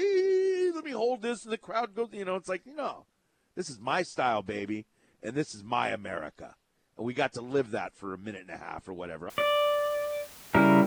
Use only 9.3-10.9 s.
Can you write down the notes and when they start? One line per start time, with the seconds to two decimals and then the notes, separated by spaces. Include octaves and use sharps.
9.38 D5
10.55 C#3 G3 E4 A#4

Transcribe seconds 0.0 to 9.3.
let me hold this, and the crowd goes. You know, it's like, no, this is my style, baby, and this is my America, and we got to live that for a minute and a half or whatever.